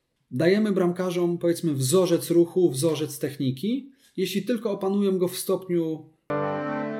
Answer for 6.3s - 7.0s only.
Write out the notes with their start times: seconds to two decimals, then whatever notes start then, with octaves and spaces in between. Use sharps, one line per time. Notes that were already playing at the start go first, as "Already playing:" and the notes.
Already playing: G2 D3 D4
6.41 C4
6.66 A3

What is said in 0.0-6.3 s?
Dajemy bramkarzom, powiedzmy, wzorzec ruchu, wzorzec techniki. Jeśli tylko opanują go w stopniu